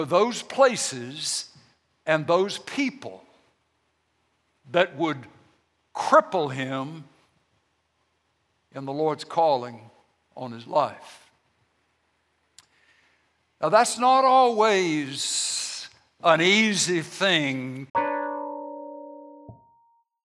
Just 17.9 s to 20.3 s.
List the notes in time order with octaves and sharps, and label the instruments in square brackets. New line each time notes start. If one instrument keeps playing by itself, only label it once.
[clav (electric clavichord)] D4 B4 C#5 [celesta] A#5